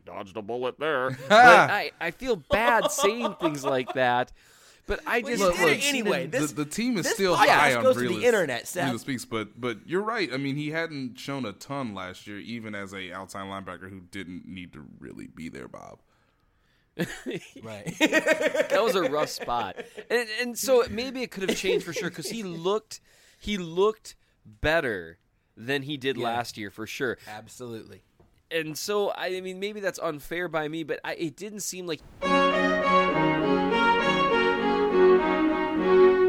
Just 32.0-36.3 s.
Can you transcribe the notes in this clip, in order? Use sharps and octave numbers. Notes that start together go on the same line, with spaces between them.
F#3 C#4 C#5
F#3 C#4 D#5
F#3 C#4 C#5
D#3 F#3 C#4 D#4
F#3 C#4 G#4
F#3 A#3 C#4 A#4
D#3 F#3 C#4 C#5
F#3 A#3 C#4 A#4
F#3 A#3 C#4 G#4
F#3 A#3 C#4 F#4
F#3 C#4 D#4
F#3 C#4 D#4
F#3 A#3 C#4 F#4